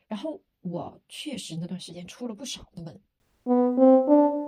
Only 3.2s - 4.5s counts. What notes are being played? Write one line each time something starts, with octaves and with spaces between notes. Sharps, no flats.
B3
C4
D4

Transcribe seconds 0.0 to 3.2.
然后我确实那段时间出了不少的门，